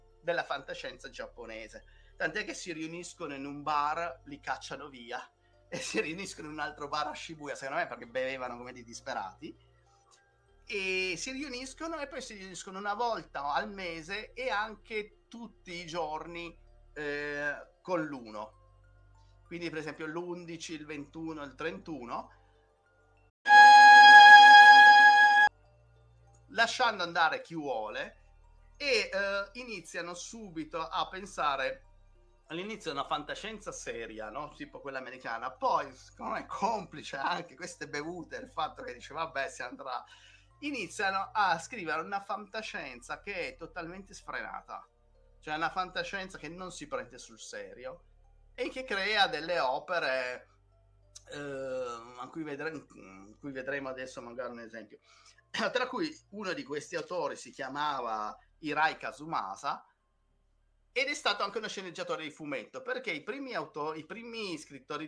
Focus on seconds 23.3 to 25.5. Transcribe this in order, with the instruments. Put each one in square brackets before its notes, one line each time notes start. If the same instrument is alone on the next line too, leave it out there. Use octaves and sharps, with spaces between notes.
[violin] G#5 G#6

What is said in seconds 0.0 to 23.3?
della fantascienza giapponese. Tant'è che si riuniscono in un bar, li cacciano via e si riuniscono in un altro bar a Shibuya, secondo me perché bevevano come dei disperati. E si riuniscono e poi si riuniscono una volta al mese e anche tutti i giorni eh, con l'uno quindi per esempio l'11, il 21, il 31,